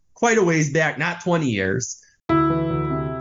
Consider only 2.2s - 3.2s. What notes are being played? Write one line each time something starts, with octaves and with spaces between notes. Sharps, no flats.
D2 E4
E3
D2
C3